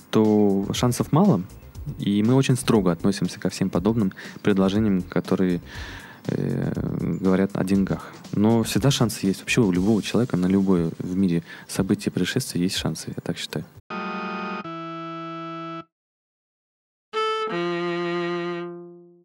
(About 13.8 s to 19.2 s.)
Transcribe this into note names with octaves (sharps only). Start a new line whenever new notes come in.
F#3 G3 A3 F4 D#5 D#6
E3 E4
A4
F3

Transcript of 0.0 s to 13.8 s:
то шансов мало. И мы очень строго относимся ко всем подобным предложениям, которые э, говорят о деньгах. Но всегда шансы есть. Вообще у любого человека на любое в мире событие, происшествие есть шансы, я так считаю.